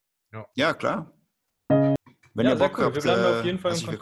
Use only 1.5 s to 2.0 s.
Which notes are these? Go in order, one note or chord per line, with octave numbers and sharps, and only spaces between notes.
C#3 D#5